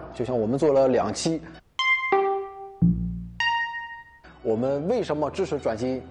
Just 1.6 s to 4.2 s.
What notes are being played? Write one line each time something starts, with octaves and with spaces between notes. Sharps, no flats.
C6
G4
A#1
A#5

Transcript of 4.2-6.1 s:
我们为什么支持转基因？